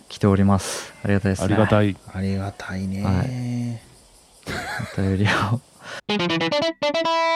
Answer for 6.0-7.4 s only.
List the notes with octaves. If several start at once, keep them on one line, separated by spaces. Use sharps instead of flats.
G#3
F3
E3
E3
D4
E4
D4
E4
E4